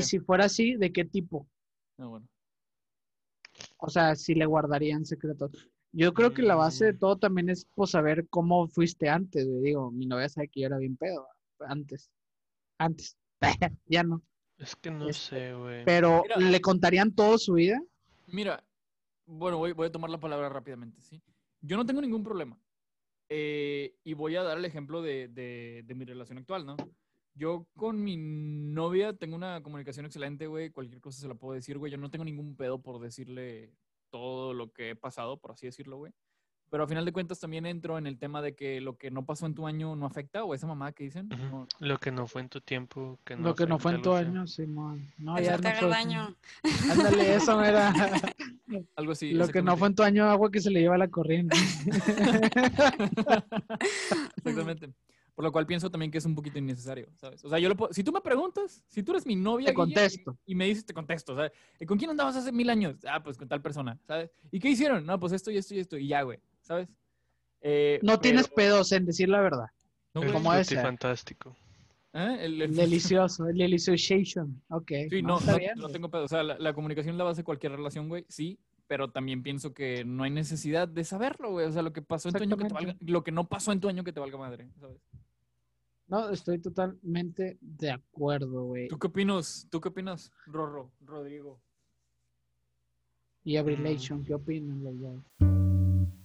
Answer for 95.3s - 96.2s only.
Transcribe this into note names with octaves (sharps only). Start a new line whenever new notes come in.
F#2 D4